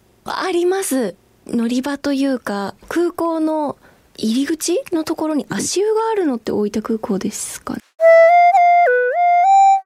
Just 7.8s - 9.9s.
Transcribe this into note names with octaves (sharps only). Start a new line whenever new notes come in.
E5
F5
G5
F5
B4
F5
G5